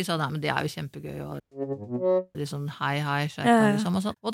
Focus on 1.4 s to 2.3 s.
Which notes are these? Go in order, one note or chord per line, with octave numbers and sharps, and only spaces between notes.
C#3
C#3
G#2
B2
F#3